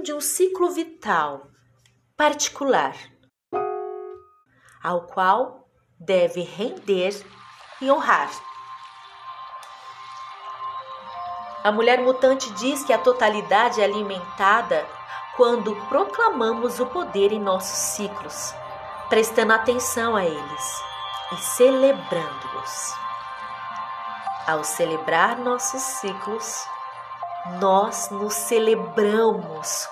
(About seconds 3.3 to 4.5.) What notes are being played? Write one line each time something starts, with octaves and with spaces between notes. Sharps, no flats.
F#4 G#4 F5 F#5 D#6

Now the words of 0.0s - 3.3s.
de um ciclo vital particular,